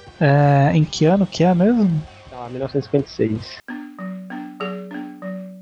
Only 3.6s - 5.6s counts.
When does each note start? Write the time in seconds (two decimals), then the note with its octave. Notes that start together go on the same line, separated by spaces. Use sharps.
3.68 B3 D4
3.99 F#3
4.30 B3 D4
4.60 F#3 G#4
4.91 B3 D4
5.22 F#3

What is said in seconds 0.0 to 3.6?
é, em que ano que é mesmo? Ah, 1956.